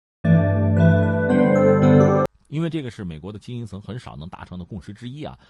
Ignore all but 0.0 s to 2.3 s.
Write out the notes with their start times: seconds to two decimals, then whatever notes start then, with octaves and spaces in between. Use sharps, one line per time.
0.24 G2 E3 A3 D5
0.76 G2 E3 A3 B4
1.03 B4
1.29 G2 D3 G3 B3 C5
1.55 A4
1.82 G2 D3 G3 B3 A4
2.00 G4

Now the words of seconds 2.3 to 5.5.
因为这个是美国的精英层很少能达成的共识之一啊。